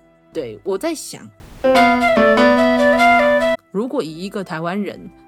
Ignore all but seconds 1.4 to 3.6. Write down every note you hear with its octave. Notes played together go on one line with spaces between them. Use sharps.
C4
B3 F5
F5
E5
A3 D5
B3 D5
E5
D5
E5
F5
D5
E5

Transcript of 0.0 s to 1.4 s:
对，我在想，